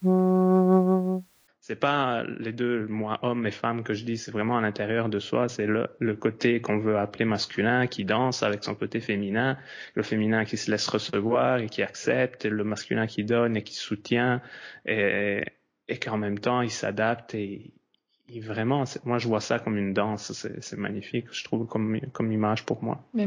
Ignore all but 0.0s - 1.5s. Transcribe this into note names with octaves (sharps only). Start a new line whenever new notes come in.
F#3